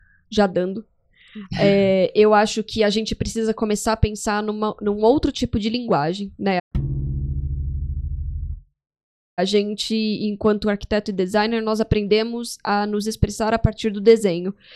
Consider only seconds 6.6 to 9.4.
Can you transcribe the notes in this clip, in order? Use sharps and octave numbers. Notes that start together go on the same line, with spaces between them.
E1 C#2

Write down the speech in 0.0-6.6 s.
já dando, é, eu acho que a gente precisa começar a pensar numa, num outro tipo de linguagem, né?